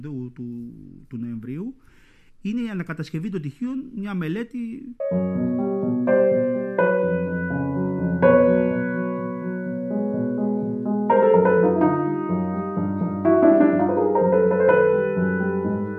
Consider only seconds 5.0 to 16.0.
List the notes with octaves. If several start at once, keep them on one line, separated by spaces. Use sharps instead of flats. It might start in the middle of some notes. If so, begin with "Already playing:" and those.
Already playing: C#5 D#5
F#2
B2
G3
B2
G3 C5 D5
B2
G3
F#3 B4 C#5
F2
F2
C#3
F#3
F2
B2 B4 C#5
F#3
B2
F#3
B2
F#3
B2
G#3
B2
G#3
B2
G#3
G3 A#4 C5
A4
F#2 A#4
A4 B4
F#2
D#4 F4
E4
D3 D#4 F4
G3
F#2
G3
G2
G2
E3 E4 F#4
D4 E4
G3
D4 E4
G2
D#4 F4
B4
G3 G#4 A#4
A#4 C5
F#2
A4 B4
F#2
A4 B4
C5
D#3 A4 B4
G3
F#2
G3
G#2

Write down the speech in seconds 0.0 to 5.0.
του, του, του Νοεμβρίου είναι η ανακατασκευή των τυχείων μια μελέτη